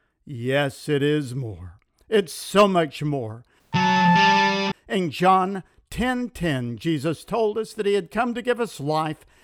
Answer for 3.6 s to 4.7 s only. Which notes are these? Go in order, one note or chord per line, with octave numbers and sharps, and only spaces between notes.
F#3 A5
G3